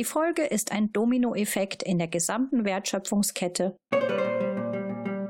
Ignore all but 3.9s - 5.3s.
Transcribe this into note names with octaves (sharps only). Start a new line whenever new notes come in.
A#2 C#5
C5
G3 B4
C5
A#2
G3
A#2
G3
A#2
G3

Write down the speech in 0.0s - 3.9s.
Folge ist ein Dominoeffekt in der gesamten Wertschöpfungskette